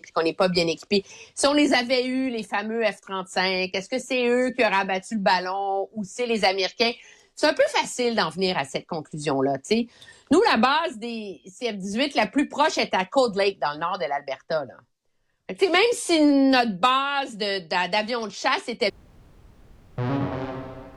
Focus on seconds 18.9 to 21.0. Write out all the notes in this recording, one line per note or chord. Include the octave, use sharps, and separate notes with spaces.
B2
C#3
F#2
C3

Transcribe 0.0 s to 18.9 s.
puis qu'on n'est pas bien équipés. Si on les avait eu, les fameux F-35, est-ce que c'est eux qui auraient abattu le ballon ou c'est les Américains? C'est un peu facile d'en venir à cette conclusion-là. sais. Nous, la base des CF-18 la plus proche est à Cold Lake, dans le nord de l'Alberta. Là. même si notre base d'avions de, de chasse était